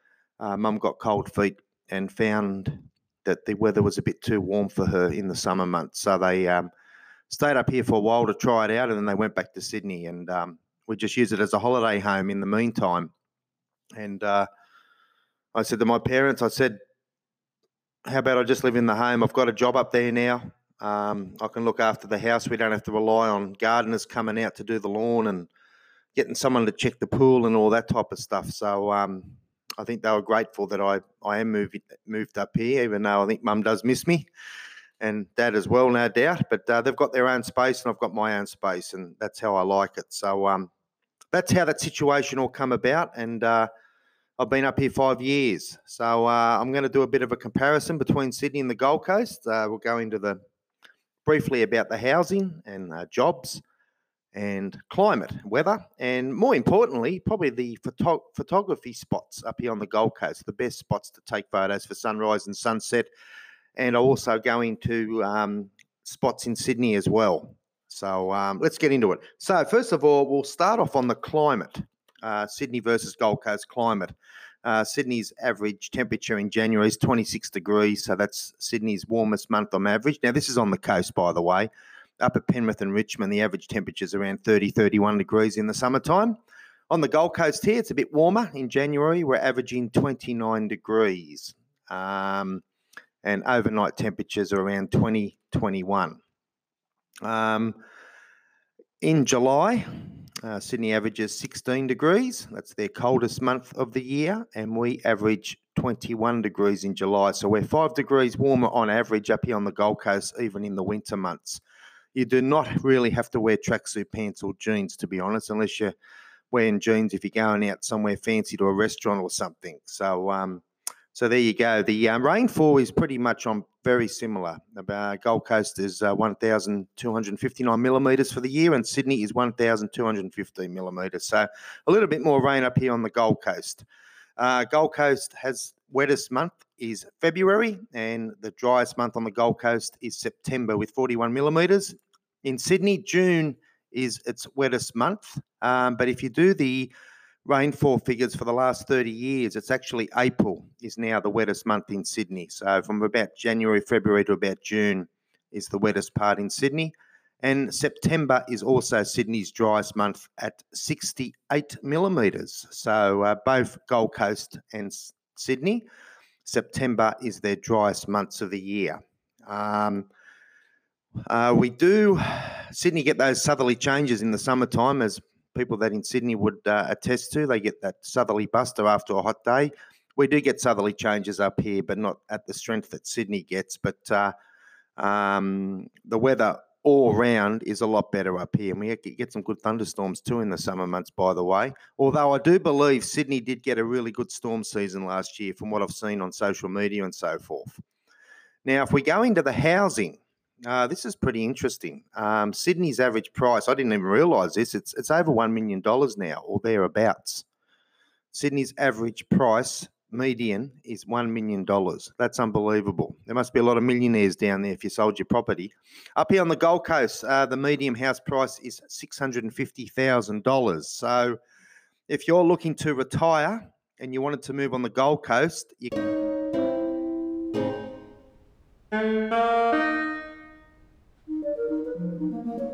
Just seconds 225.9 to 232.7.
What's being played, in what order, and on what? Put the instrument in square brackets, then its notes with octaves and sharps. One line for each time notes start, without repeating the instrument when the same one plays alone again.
[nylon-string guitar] D#4 C#5
C4 E4
C#3 C4 D#4 G#4
[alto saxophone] A3
A#3
D#4
[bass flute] D#4
D5
A#4
D#4
B4
F3
D#4
A#3
A#3
C#5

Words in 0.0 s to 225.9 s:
Uh, Mum got cold feet and found that the weather was a bit too warm for her in the summer months. So they um, stayed up here for a while to try it out, and then they went back to Sydney. And um, we just used it as a holiday home in the meantime. And uh, I said to my parents, I said, how about I just live in the home? I've got a job up there now. Um, I can look after the house. We don't have to rely on gardeners coming out to do the lawn and getting someone to check the pool and all that type of stuff. So um, I think they were grateful that I, I am moved, moved up here, even though I think mum does miss me and dad as well, no doubt. But uh, they've got their own space and I've got my own space, and that's how I like it. So um, that's how that situation all come about. And uh, I've been up here five years. So uh, I'm going to do a bit of a comparison between Sydney and the Gold Coast. Uh, we'll go into the briefly about the housing and uh, jobs and climate, weather, and more importantly, probably the photo- photography spots up here on the Gold Coast, the best spots to take photos for sunrise and sunset. And also go into um, spots in Sydney as well. So um, let's get into it. So, first of all, we'll start off on the climate uh, Sydney versus Gold Coast climate. Uh, Sydney's average temperature in January is 26 degrees, so that's Sydney's warmest month on average. Now, this is on the coast, by the way. Up at Penrith and Richmond, the average temperature is around 30, 31 degrees in the summertime. On the Gold Coast here, it's a bit warmer. In January, we're averaging 29 degrees. Um, and overnight temperatures are around 20, 21. Um, in July, uh, Sydney averages 16 degrees. That's their coldest month of the year, and we average 21 degrees in July. So we're five degrees warmer on average up here on the Gold Coast, even in the winter months. You do not really have to wear tracksuit pants or jeans, to be honest, unless you're wearing jeans if you're going out somewhere fancy to a restaurant or something. So, um, so there you go. The um, rainfall is pretty much on very similar. The uh, Gold Coast is uh, 1,259 millimetres for the year, and Sydney is 1,215 millimetres. So a little bit more rain up here on the Gold Coast. Uh, Gold Coast has wettest month is February, and the driest month on the Gold Coast is September with 41 millimetres. In Sydney, June is its wettest month, um, but if you do the rainfall figures for the last 30 years, it's actually April is now the wettest month in Sydney. So from about January, February to about June is the wettest part in Sydney. And September is also Sydney's driest month at 68 millimetres. So uh, both Gold Coast and Sydney, September is their driest months of the year. Um, uh, we do Sydney get those southerly changes in the summertime, as people that in Sydney would uh, attest to. They get that southerly buster after a hot day. We do get southerly changes up here, but not at the strength that Sydney gets. But uh, um, the weather all round is a lot better up here. And we get some good thunderstorms too in the summer months, by the way. Although I do believe Sydney did get a really good storm season last year from what I've seen on social media and so forth. Now, if we go into the housing, uh, this is pretty interesting. Um, Sydney's average price, I didn't even realise this, it's, it's over $1 million now or thereabouts. Sydney's average price, median, is $1 million. That's unbelievable. There must be a lot of millionaires down there if you sold your property. Up here on the Gold Coast, uh, the medium house price is $650,000. So if you're looking to retire and you wanted to move on the Gold Coast, you're